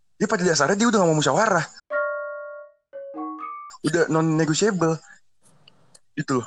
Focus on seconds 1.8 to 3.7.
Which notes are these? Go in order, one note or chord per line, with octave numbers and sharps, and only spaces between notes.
D5 D#5 C#6 F6 A#6
C#5
D#4 A#4 F#5 C#6
D6 D#6 C#7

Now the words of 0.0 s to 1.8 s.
Dia pada dasarnya dia udah gak mau musyawarah,